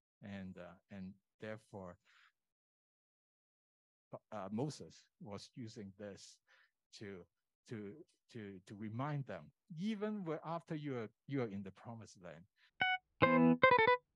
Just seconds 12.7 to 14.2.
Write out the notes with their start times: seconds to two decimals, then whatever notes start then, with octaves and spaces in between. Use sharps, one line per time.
12.81 F#5
13.22 E3 B3 C5
13.63 C5
13.71 B4
13.79 A4
13.87 B4